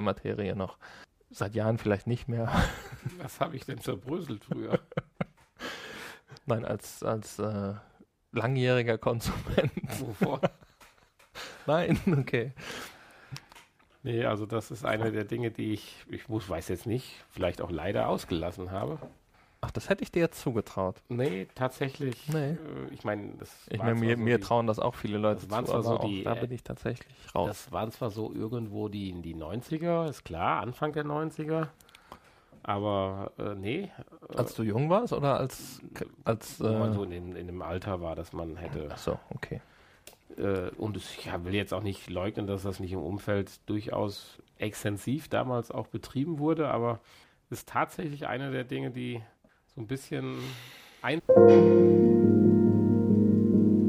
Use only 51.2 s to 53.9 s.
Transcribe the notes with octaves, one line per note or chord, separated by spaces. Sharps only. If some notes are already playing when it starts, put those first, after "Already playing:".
C5
G#2 F4 A#4
F3
G#2
A#3
G#2
F3
G#2
A#3
G#2
F3
G#2